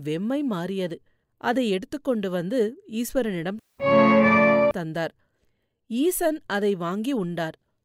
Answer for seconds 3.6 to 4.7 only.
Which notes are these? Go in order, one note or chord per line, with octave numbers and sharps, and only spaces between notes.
C#3 F3 A3 C#5
D5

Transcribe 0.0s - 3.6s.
வெம்மை மாறியது. அதை எடுத்துக்கொண்டு வந்து ஈஸ்வரனிடம்